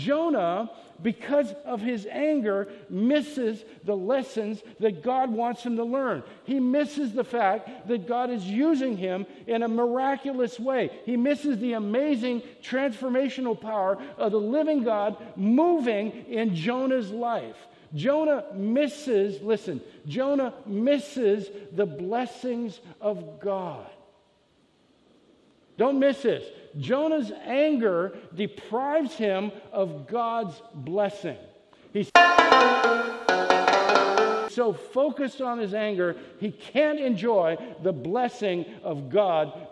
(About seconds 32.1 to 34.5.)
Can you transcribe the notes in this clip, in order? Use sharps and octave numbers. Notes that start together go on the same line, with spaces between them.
F4
E4
C4
B3
A#3
F#3
F#3
F#3
G3
G#3
G3
A3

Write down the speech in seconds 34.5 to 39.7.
so focused on his anger, he can't enjoy the blessing of God